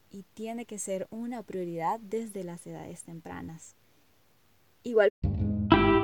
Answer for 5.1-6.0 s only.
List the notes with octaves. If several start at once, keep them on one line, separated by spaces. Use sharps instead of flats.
D2 G2
E2 G#2 G#3
G1 G#2 E4 G4 G5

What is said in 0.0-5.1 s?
y tiene que ser una prioridad desde las edades tempranas. Igual